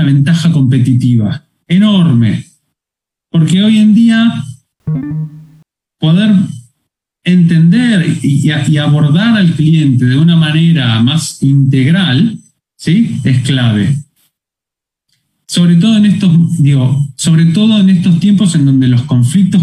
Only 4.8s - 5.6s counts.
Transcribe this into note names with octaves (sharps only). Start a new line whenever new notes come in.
D#3
C4
D4
D#3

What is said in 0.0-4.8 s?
ventaja competitiva enorme. Porque hoy en día